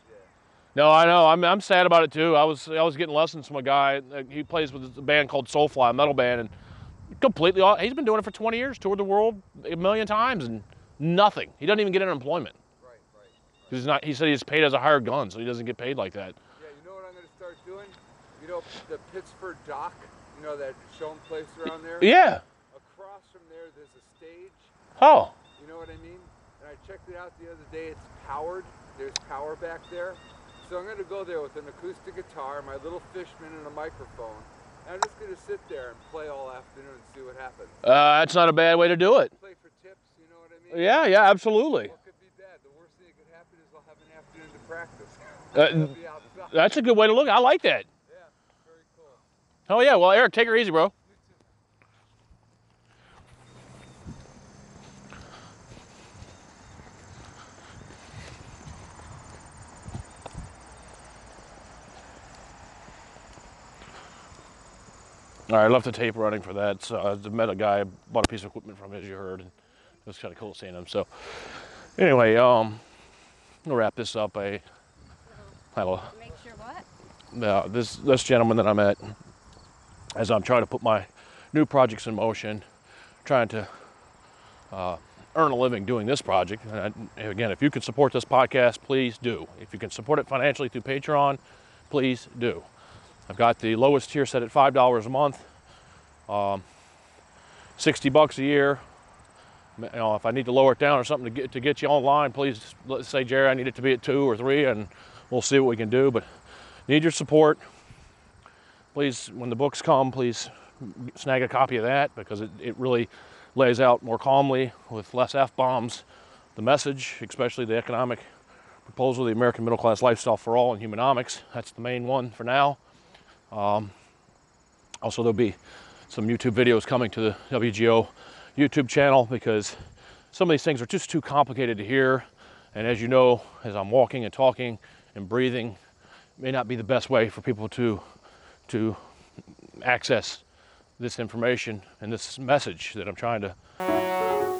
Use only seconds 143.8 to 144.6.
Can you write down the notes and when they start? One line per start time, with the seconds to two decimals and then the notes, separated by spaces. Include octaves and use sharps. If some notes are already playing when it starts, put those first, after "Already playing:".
Already playing: F#3
143.88 E4
143.95 F#4
144.20 A4
144.30 G#4
144.40 F#4